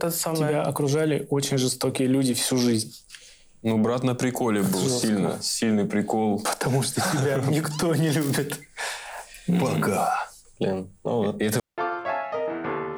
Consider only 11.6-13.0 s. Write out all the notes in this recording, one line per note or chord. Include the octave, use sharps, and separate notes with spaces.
F4 A4 C5 F5 D6
C#5 E5 F5 G#5 A5
A#4 D#5
E2 E3
D#2 D3 B3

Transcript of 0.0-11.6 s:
это самое... Тебя окружали очень жестокие люди всю жизнь. Ну, брат на приколе был Жестко. сильно. Сильный прикол. Потому что тебя никто не любит. Пока. Блин. Ну, вот. И это